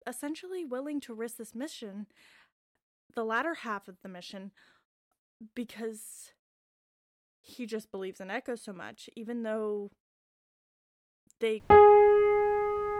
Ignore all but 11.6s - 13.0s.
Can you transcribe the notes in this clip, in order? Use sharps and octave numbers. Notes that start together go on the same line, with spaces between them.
G#4